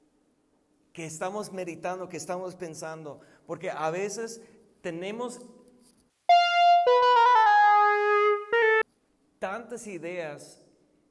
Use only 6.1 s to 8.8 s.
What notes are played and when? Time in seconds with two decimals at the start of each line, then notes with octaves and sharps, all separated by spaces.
6.29 F5
6.87 B4
7.02 B4
7.16 A#4
7.26 B4
7.35 A4
7.46 G#4
8.53 A#4
8.62 A4